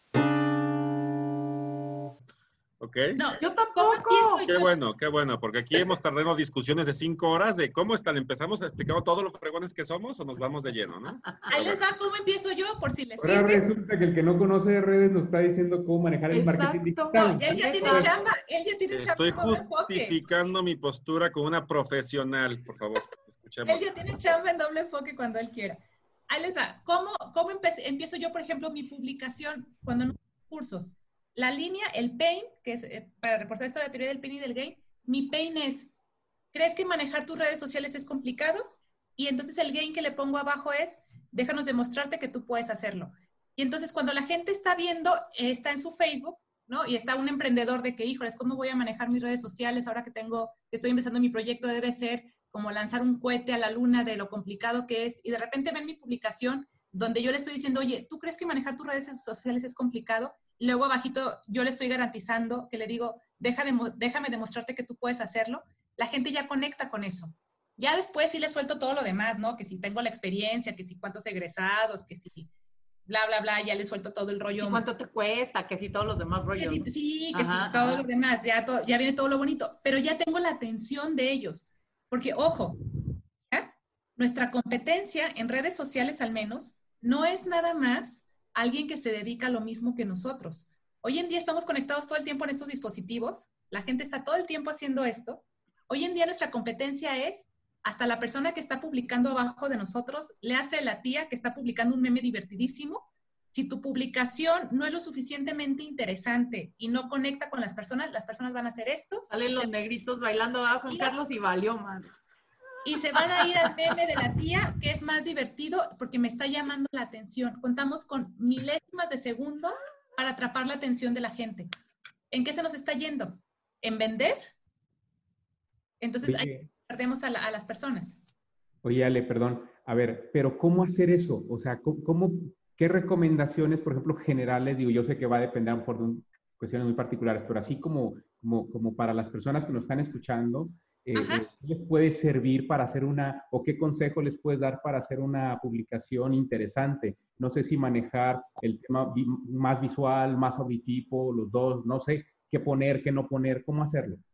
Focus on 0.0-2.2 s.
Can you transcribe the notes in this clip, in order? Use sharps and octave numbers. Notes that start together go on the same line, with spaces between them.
C#3 D4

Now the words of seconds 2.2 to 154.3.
¿Ok? No, yo tampoco. Qué bueno, qué bueno, porque aquí hemos tardado discusiones de cinco horas de cómo están. ¿Empezamos explicando todos los fregones que somos o nos vamos de lleno, no? Ahí les va cómo empiezo yo, por si les Ahora resulta que el que no conoce redes nos está diciendo cómo manejar el marketing digital. No, él ya tiene chamba, él ya tiene chamba. Estoy justificando mi postura como una profesional, por favor, escuchemos. Él ya tiene chamba en doble enfoque cuando él quiera. Ahí les va. ¿Cómo, cómo empiezo yo, por ejemplo, mi publicación cuando no cursos? La línea, el pain, que es eh, para reforzar esto la teoría del pain y del gain, mi pain es, ¿crees que manejar tus redes sociales es complicado? Y entonces el gain que le pongo abajo es, déjanos demostrarte que tú puedes hacerlo. Y entonces cuando la gente está viendo, está en su Facebook, ¿no? Y está un emprendedor de que, híjoles, ¿cómo voy a manejar mis redes sociales ahora que tengo, que estoy empezando mi proyecto? Debe ser como lanzar un cohete a la luna de lo complicado que es. Y de repente ven mi publicación donde yo le estoy diciendo, oye, ¿tú crees que manejar tus redes sociales es complicado? Luego abajito yo le estoy garantizando que le digo, Deja de, déjame demostrarte que tú puedes hacerlo. La gente ya conecta con eso. Ya después sí le suelto todo lo demás, ¿no? Que si tengo la experiencia, que si cuántos egresados, que si bla, bla, bla, ya le suelto todo el rollo. ¿Y cuánto te cuesta? Que si todos los demás rollos. sí, que si todos los demás, ya, ya viene todo lo bonito. Pero ya tengo la atención de ellos. Porque, ojo, nuestra competencia en redes sociales al menos no es nada más alguien que se dedica a lo mismo que nosotros. Hoy en día estamos conectados todo el tiempo en estos dispositivos, la gente está todo el tiempo haciendo esto. Hoy en día nuestra competencia es hasta la persona que está publicando abajo de nosotros le hace la tía que está publicando un meme divertidísimo. Si tu publicación no es lo suficientemente interesante y no conecta con las personas, las personas van a hacer esto. Salen los negritos bailando abajo Juan Carlos y valió más. Y se van a ir al meme de la tía, que es más divertido porque me está llamando la atención. Contamos con milésimas de segundo para atrapar la atención de la gente. ¿En qué se nos está yendo? ¿En vender? Entonces, ahí perdemos a, las personas. Oye, Ale, perdón. A ver, pero ¿cómo hacer eso? O sea, ¿cómo, qué recomendaciones, por ejemplo, generales? Digo, yo sé que va a depender por de cuestiones muy particulares, pero así como, como, como para las personas que nos están escuchando, eh, eh, ¿qué les puede servir para hacer una, o qué consejo les puedes dar para hacer una publicación interesante? No sé si manejar el tema más visual, más auditivo, los dos, no sé qué poner, qué no poner, cómo hacerlo.